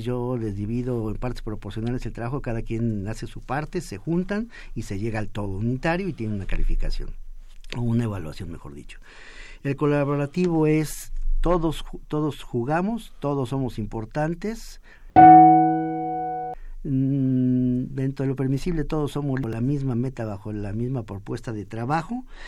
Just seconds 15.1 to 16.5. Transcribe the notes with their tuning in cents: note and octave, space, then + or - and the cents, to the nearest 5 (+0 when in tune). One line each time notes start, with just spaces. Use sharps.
E3 -40 F#5 +0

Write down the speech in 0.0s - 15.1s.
yo les divido en partes proporcionales el trabajo, cada quien hace su parte, se juntan y se llega al todo unitario y tiene una calificación o una evaluación, mejor dicho. El colaborativo es todos, todos jugamos, todos somos importantes,